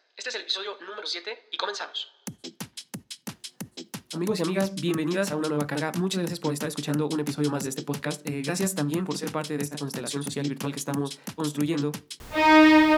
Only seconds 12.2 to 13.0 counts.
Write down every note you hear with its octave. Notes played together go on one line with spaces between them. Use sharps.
D#4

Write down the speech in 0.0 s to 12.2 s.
Este es el episodio número 7 y comenzamos. Amigos y amigas, bienvenidas a una nueva carga. Muchas gracias por estar escuchando un episodio más de este podcast. Eh, gracias también por ser parte de esta constelación social y virtual que estamos construyendo